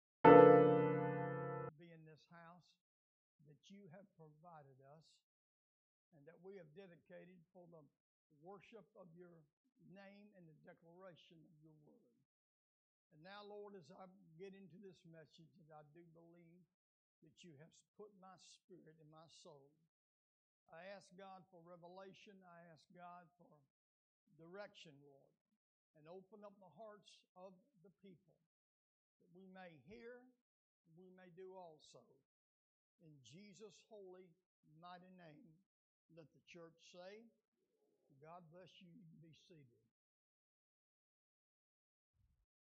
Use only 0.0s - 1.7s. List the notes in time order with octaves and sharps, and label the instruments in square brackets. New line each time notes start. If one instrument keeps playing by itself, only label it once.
[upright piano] C#3 F3 A#3 D4 A4 B4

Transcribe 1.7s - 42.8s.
be in this house that you have provided us and that we have dedicated for the worship of your name and the declaration of your word. And now, Lord, as I get into this message, and I do believe that you have put my spirit in my soul. I ask God for revelation. I ask God for direction, Lord, and open up the hearts of the people that we may hear, we may do also. In Jesus' holy, mighty name, let the church say, God bless you. You can be seated.